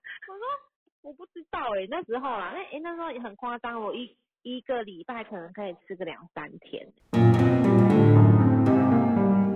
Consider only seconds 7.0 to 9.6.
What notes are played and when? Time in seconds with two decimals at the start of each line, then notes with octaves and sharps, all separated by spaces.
7.13 F#2 A#2
7.34 C3
7.38 B2 C4
7.64 A#2 G3
7.78 G#2
7.89 A2 D3
8.15 F#2
8.40 C4
8.66 G#2 C3
8.92 A#3
9.16 G3